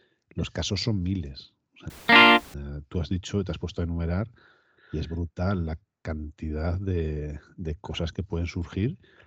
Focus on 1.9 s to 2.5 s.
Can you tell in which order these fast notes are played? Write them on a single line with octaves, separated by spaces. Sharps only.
A#3 D4 F4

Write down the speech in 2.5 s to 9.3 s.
tú has dicho, te has puesto a enumerar y es brutal la cantidad de, cosas que pueden surgir